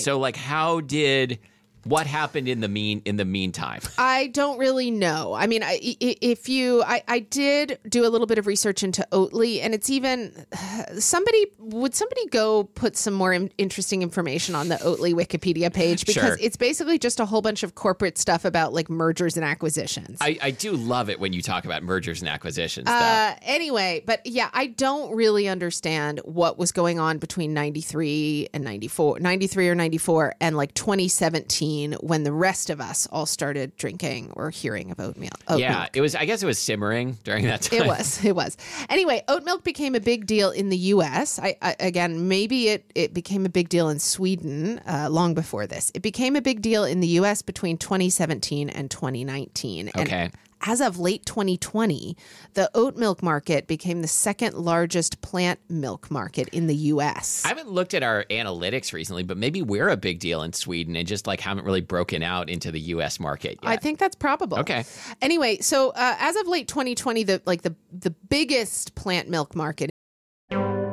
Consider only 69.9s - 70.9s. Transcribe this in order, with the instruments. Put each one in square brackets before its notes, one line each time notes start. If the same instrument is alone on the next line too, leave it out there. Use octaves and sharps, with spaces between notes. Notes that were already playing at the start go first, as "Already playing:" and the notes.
[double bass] G#2 [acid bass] G3 [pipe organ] B3 D5 [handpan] B4 C5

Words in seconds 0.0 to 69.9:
So like, how did what happened in the mean in the meantime? I don't really know. I mean, I, if you, I, I did do a little bit of research into Oatly, and it's even somebody would somebody go put some more in, interesting information on the Oatly Wikipedia page because Sure. it's basically just a whole bunch of corporate stuff about like mergers and acquisitions. I, I do love it when you talk about mergers and acquisitions. though. Uh, anyway, but yeah, I don't really understand what was going on between 93 and 94, 93 or 94 and like 2017 when the rest of us all started drinking or hearing of oatmeal. oat yeah, milk. it was. I guess it was simmering during that time. It was. It was. Anyway, oat milk became a big deal in the U.S. I, I again, maybe it it became a big deal in Sweden uh, long before this. It became a big deal in the U.S. between 2017 and 2019. And Okay. As of late 2020, the oat milk market became the second largest plant milk market in the U.S. I haven't looked at our analytics recently, but maybe we're a big deal in Sweden and just like haven't really broken out into the U.S. market yet. I think that's probable. Okay. Anyway, so uh, as of late 2020, the like the the biggest plant milk market